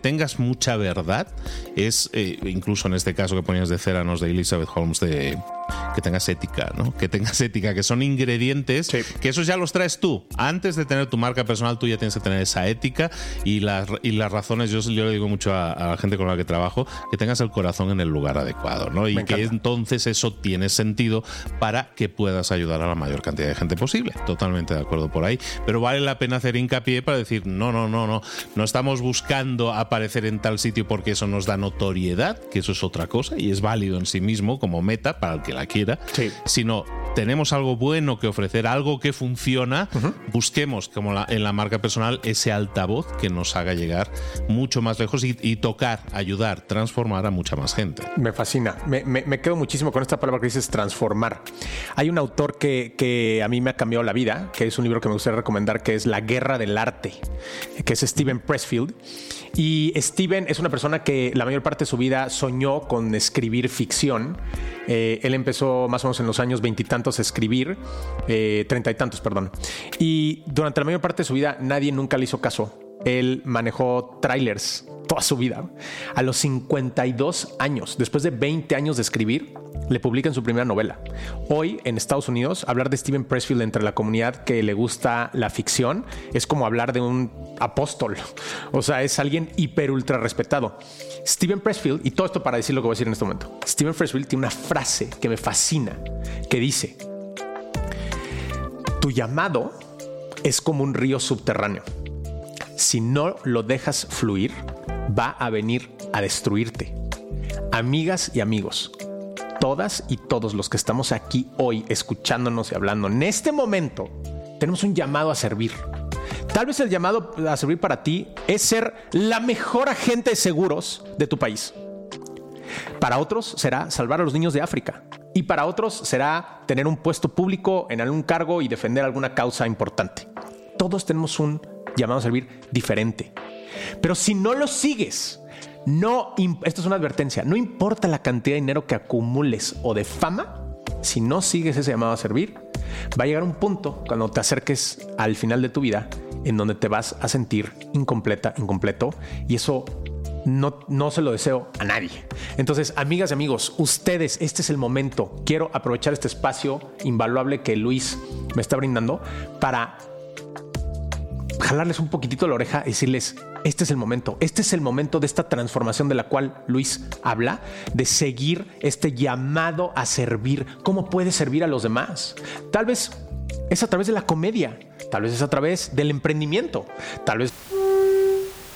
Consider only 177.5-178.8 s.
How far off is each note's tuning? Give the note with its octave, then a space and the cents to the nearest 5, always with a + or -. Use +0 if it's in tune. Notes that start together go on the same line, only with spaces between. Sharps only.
G4 -25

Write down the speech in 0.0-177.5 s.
tengas mucha verdad, es eh, incluso en este caso que ponías de Céranos de Elizabeth Holmes de que tengas ética, ¿no? Que tengas ética, que son ingredientes, que esos ya los traes tú. Antes de tener tu marca personal, tú ya tienes que tener esa ética y las, y las razones, yo, yo le digo mucho a, la gente con la que trabajo, que tengas el corazón en el lugar adecuado, ¿no? Y que entonces eso tiene sentido para que puedas ayudar a la mayor cantidad de gente posible. Totalmente de acuerdo por ahí. Pero vale la pena hacer hincapié para decir, no, no, no, no, no estamos buscando aparecer en tal sitio porque eso nos da notoriedad, que eso es otra cosa y es válido en sí mismo como meta para el que la quiera, sino tenemos algo bueno que ofrecer, algo que funciona, busquemos como en la marca personal ese altavoz que nos haga llegar mucho más lejos y, tocar, ayudar, transformar a mucha más gente. Me fascina, me, quedo muchísimo con esta palabra que dices transformar. Hay un autor que, que a mí me ha cambiado la vida, que es un libro que me gustaría recomendar, que es La Guerra del Arte, que es Steven Pressfield. Y Steven es una persona que la mayor parte de su vida soñó con escribir ficción. Eh, él empezó más o menos en los años veintitantos a escribir, eh, treinta y tantos, perdón. Y durante la mayor parte de su vida nadie nunca le hizo caso él manejó trailers toda su vida. A los 52 años, después de 20 años de escribir, le publican su primera novela. Hoy en Estados Unidos, hablar de Steven Pressfield entre la comunidad que le gusta la ficción es como hablar de un apóstol. O sea, es alguien hiper ultra respetado. Steven Pressfield, y todo esto para decir lo que voy a decir en este momento, Steven Pressfield tiene una frase que me fascina, que dice, tu llamado es como un río subterráneo si no lo dejas fluir, va a venir a destruirte. Amigas y amigos, todas y todos los que estamos aquí hoy escuchándonos y hablando en este momento, tenemos un llamado a servir. Tal vez el llamado a servir para ti es ser la mejor agente de seguros de tu país. Para otros será salvar a los niños de África. Y para otros será tener un puesto público en algún cargo y defender alguna causa importante. Todos tenemos un llamado a servir diferente. Pero si no lo sigues, no, esto es una advertencia, no importa la cantidad de dinero que acumules o de fama, si no sigues ese llamado a servir, va a llegar un punto cuando te acerques al final de tu vida en donde te vas a sentir incompleta, incompleto, y eso no, no se lo deseo a nadie. Entonces, amigas y amigos, ustedes, este es el momento. Quiero aprovechar este espacio invaluable que Luis me está brindando para jalarles un poquitito la oreja y decirles, este es el momento, este es el momento de esta transformación de la cual Luis habla, de seguir este llamado a servir. ¿Cómo puedes servir a los demás? Tal vez es a través de la comedia, tal vez es a través del emprendimiento, tal vez